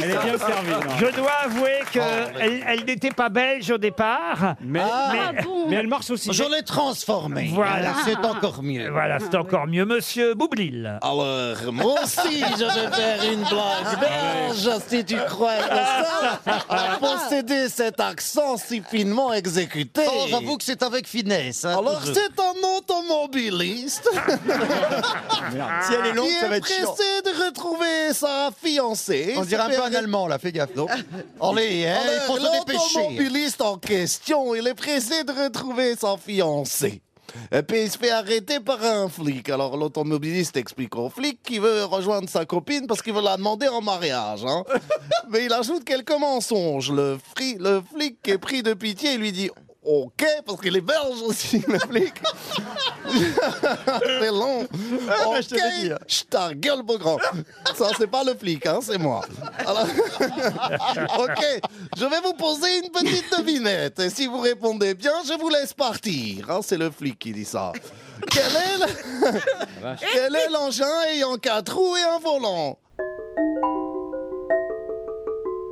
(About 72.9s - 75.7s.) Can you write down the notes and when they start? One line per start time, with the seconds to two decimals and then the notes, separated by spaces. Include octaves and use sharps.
72.99 F#4 D#5
73.19 A4
73.37 D#4 E5
73.56 C5
73.63 G5 B5
73.75 F#4
73.94 F#4
74.13 C5
74.32 F#4
74.50 F#4 E5
74.70 A4
74.89 A4
75.08 A4
75.27 A4
75.45 F#4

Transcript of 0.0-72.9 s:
Elle est bien servie. Je dois avouer que elle, elle n'était pas belge au départ. Mais, Ah mais, bon mais elle marche aussi. Je l'ai transformé. Voilà. C'est encore mieux. Voilà, c'est encore mieux. Monsieur Boublil. Alors, moi aussi, je vais faire une blague belge, si tu crois que ça. À posséder cet accent si finement exécuté. Oh, j'avoue que c'est avec finesse. hein, Alors c'est un automobiliste si elle est longue, qui ça va est être chiant. pressé de retrouver sa fiancée. On dirait un peu un allemand, là, fais gaffe. non Allez, hein, il faut se dépêcher. L'automobiliste en question, il est pressé de retrouver sa fiancée. Et puis il se fait arrêter par un flic. Alors l'automobiliste explique au flic qu'il veut rejoindre sa copine parce qu'il veut la demander en mariage. Hein. Mais il ajoute quelques mensonges. Le, fri- le flic est pris de pitié, il lui dit Ok, parce qu'il est belge aussi, le flic. c'est long. Ok, je te l'ai dit, hein. je ta gueule, beau grand. Ça, c'est pas le flic, hein, c'est moi. Alors, ok, je vais vous poser une petite devinette. Et si vous répondez bien, je vous laisse partir. hein, c'est le flic qui dit ça. Quel est le- Quel est l'engin ayant quatre roues et un volant?